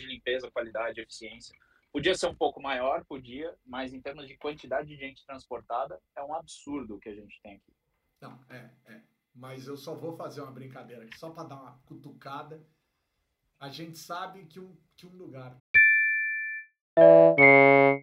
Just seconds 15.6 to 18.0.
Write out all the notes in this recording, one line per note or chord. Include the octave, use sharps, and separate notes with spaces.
A6 D7
E3 D5 E5
C#3 C7 C#7